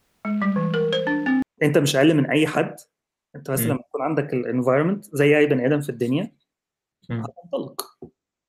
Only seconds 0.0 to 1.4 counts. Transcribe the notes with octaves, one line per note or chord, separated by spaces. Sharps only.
G#3
G3
E3
A#4
C5
D4
C4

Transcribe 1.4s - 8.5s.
أنت مش أقل من أي حد. أنت بس. لما يكون عندك ال environment زي أي بني آدم في الدنيا. هتنطلق.